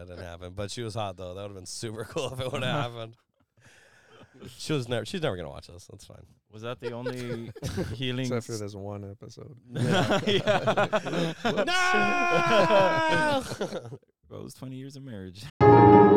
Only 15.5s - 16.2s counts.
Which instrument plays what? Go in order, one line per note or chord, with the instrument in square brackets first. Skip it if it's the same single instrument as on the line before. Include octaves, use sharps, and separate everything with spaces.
[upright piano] A#1 G#4
A#4
G#2 G#4
G3 G#4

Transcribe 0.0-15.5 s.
It didn't happen. But she was hot though. That would have been super cool if it would have happened she was never she's never gonna watch this that's fine Was that the only healing? Except for this one episode. Yeah. no Bro, it was 20 years of marriage.